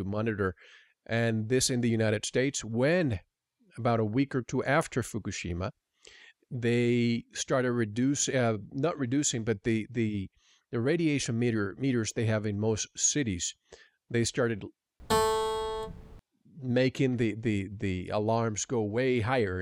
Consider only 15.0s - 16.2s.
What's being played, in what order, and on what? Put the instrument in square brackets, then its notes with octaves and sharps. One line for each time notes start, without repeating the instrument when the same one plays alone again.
[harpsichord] A3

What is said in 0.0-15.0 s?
monitor. And this in the United States, when about a week or two after Fukushima, they started reduce, uh, not reducing, but the, the, the radiation meter meters they have in most cities, they started